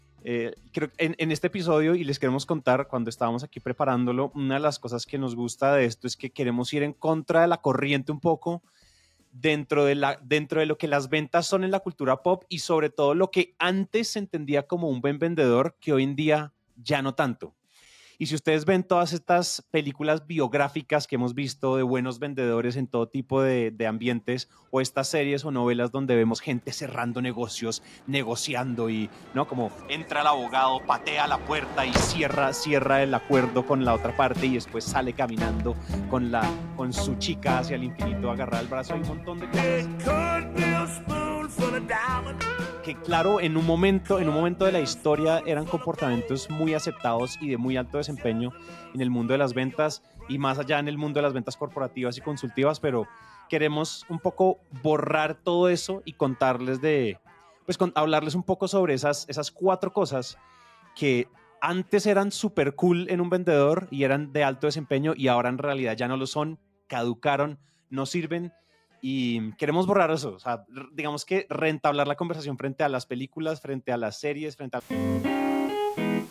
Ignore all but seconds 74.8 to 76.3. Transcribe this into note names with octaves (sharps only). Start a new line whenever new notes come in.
G2 A3 C4
C#4 D#4 F4 G4
G#4
E3 G#3 B3 D#4